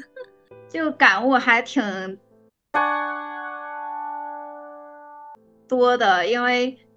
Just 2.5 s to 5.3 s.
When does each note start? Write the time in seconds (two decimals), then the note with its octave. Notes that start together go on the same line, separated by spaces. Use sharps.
2.74 D4 F#5 G#5 C#6